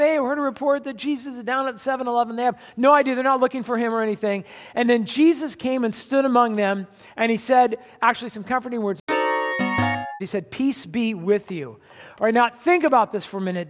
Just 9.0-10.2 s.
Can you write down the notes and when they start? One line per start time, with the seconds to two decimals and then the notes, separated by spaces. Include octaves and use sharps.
9.08 D#4 F#4 A4 C5 D5 A#5 C#6 F7
9.59 G3 B3
9.78 G#2 B3 C#5 F5 G#5 A6